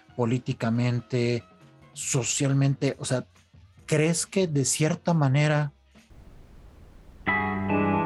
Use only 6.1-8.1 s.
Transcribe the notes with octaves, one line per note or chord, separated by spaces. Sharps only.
G2 F#4 G#4 E5 B5
E3 G#3 D4 A5